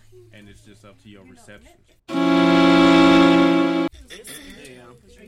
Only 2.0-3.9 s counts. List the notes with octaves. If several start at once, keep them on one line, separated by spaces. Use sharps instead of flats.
F3 C#4 E4